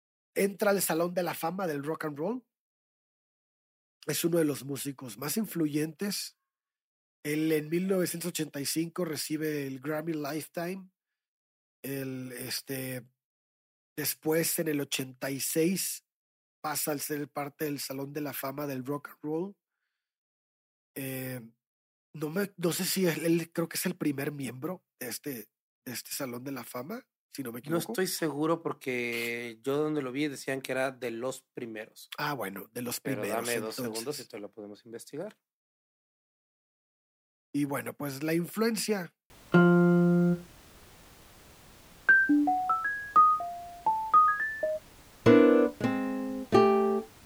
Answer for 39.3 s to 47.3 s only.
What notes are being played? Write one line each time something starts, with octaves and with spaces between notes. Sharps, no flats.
F3
G6
D4
F#5
E6
G#6
D#6
F5
A5
D#6
G#6
A6
D#5
B3 D4 E4 A#4 C5
G#3 C4
A3 C#4 G4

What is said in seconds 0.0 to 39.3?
entra al Salón de la Fama del Rock and Roll. Es uno de los músicos más influyentes. Él en 1985 recibe el Grammy Lifetime. El, este, después, en el 86, pasa al ser parte del Salón de la Fama del Rock and Roll. Eh, no, me, no sé si él, él creo que es el primer miembro de este, de este Salón de la Fama, si no me No equivoco. estoy seguro porque yo donde lo vi decían que era de los primeros. Ah, bueno, de los Pero primeros. dame dos segundos y te lo podemos investigar. Y bueno, pues la influencia